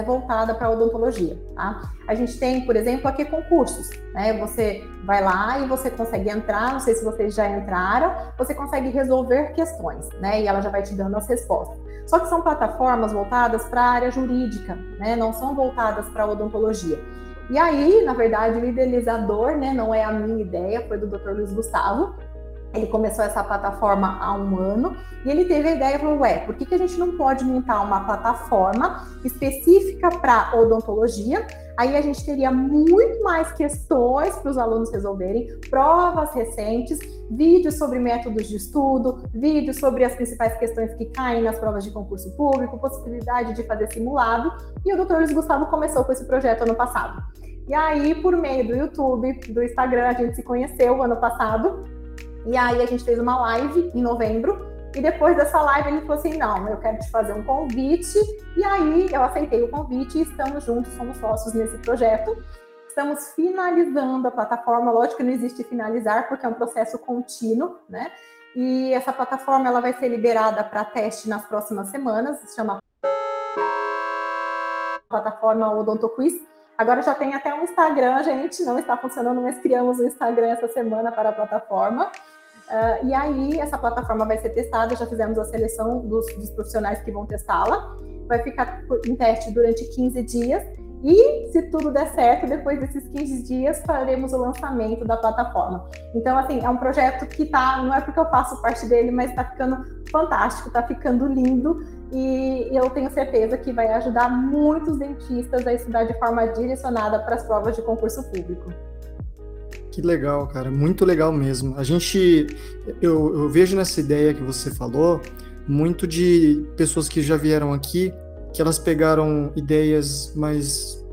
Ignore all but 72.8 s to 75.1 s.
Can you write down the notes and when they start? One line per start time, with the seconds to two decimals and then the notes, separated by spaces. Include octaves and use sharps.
73.04 G#4 A4 C#5
73.57 E4 G#4 C5 C#5 A#5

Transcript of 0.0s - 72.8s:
voltada para odontologia, tá? A gente tem, por exemplo, aqui concursos, né? Você vai lá e você consegue entrar, não sei se vocês já entraram, você consegue resolver questões, né? E ela já vai te dando as respostas. Só que são plataformas voltadas para a área jurídica, né? Não são voltadas para odontologia. E aí, na verdade, o idealizador, né, não é a minha ideia, foi do Dr. Luiz Gustavo, ele começou essa plataforma há um ano e ele teve a ideia e falou: Ué, por que, que a gente não pode montar uma plataforma específica para odontologia? Aí a gente teria muito mais questões para os alunos resolverem, provas recentes, vídeos sobre métodos de estudo, vídeos sobre as principais questões que caem nas provas de concurso público, possibilidade de fazer simulado. E o doutor Luiz Gustavo começou com esse projeto ano passado. E aí, por meio do YouTube, do Instagram, a gente se conheceu ano passado e aí a gente fez uma live em novembro. E depois dessa live ele falou assim: não, eu quero te fazer um convite. E aí eu aceitei o convite e estamos juntos, somos sócios nesse projeto. Estamos finalizando a plataforma. Lógico que não existe finalizar, porque é um processo contínuo, né? E essa plataforma ela vai ser liberada para teste nas próximas semanas. Se chama